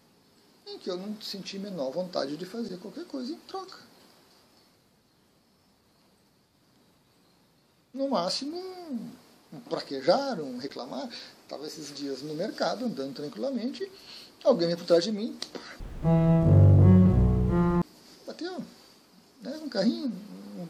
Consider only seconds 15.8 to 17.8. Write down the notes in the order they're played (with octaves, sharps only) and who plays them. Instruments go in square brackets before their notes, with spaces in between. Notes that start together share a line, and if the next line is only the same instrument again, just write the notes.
[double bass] E3
G1
F#3
B1
F3